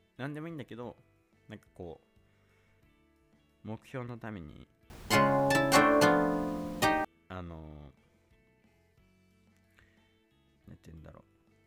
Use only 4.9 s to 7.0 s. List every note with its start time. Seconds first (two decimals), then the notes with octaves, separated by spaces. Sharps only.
5.10 C#3 G#3 F4 F#5 C6
5.50 E4 A5
5.72 A3 D4 E4 F#4 C5 G5
6.01 F3 B3 F4
6.82 D#4 G4 D#5